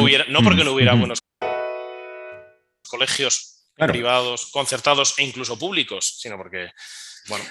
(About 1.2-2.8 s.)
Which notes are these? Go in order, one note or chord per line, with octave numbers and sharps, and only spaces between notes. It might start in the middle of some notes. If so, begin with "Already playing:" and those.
F#4 A4 B4 D#5 E5 F#5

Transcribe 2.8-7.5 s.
colegios privados, concertados e incluso públicos, sino porque... Bueno.